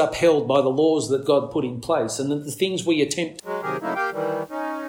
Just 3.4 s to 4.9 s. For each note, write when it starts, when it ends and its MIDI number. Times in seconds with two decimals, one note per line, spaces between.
3.45 3.61 54
3.45 3.61 56
3.63 3.77 48
3.63 3.77 51
3.63 3.77 54
3.63 3.77 67
3.63 3.77 68
3.63 3.77 70
3.82 3.94 49
3.82 3.94 54
3.82 3.94 57
3.82 3.94 58
3.82 3.94 63
3.82 3.94 64
3.96 4.10 58
3.96 4.10 67
3.96 4.10 77
3.96 4.10 79
4.12 4.43 51
4.12 4.43 52
4.12 4.43 55
4.50 4.87 61
4.50 4.87 63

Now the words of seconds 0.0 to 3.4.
upheld by the laws that God put in place and that the things we attempt